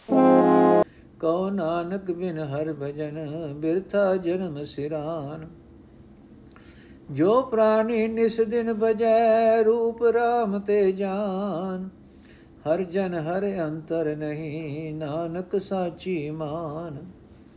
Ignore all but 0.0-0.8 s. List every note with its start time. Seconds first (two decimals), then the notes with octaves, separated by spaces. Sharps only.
0.10 G#2 F3 G#3 C4
0.41 C4